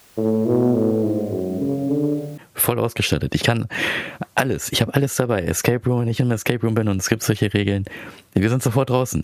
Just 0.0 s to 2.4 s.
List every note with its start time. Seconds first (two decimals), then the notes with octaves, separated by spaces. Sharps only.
0.17 A2
0.46 B2
0.74 A2
1.04 G#2
1.31 F#2
1.61 C#3
1.89 D3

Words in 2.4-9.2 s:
voll ausgestattet. Ich kann alles. Ich habe alles dabei. Escape Room, wenn ich im Escape Room bin und es gibt solche Regeln. Wir sind sofort draußen.